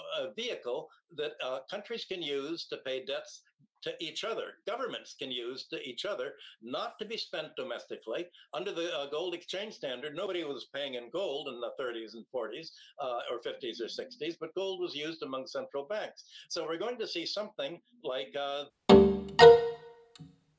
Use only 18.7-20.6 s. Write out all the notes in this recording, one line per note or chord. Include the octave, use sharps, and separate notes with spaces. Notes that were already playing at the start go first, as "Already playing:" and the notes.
D2 G2
A#4 B4 F5 A#5